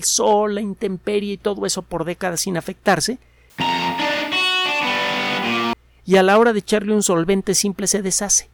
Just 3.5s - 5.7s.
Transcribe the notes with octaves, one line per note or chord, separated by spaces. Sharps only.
F2 A#5
D4 D#4
F#4
D4
G3 B3
A#2